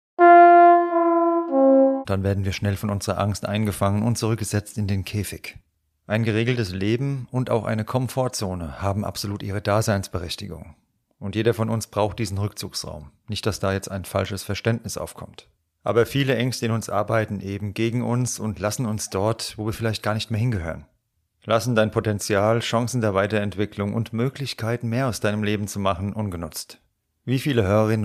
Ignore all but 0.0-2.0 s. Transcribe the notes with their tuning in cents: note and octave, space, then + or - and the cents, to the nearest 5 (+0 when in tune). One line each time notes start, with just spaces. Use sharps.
F4 -15
E4 +40
C4 +45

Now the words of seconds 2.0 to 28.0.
dann werden wir schnell von unserer Angst eingefangen und zurückgesetzt in den Käfig. Ein geregeltes Leben und auch eine Komfortzone haben absolut ihre Daseinsberechtigung. Und jeder von uns braucht diesen Rückzugsraum. Nicht, dass da jetzt ein falsches Verständnis aufkommt. Aber viele Ängste in uns arbeiten eben gegen uns und lassen uns dort, wo wir vielleicht gar nicht mehr hingehören. Lassen dein Potenzial, Chancen der Weiterentwicklung und Möglichkeiten mehr aus deinem Leben zu machen ungenutzt. Wie viele Hörerinnen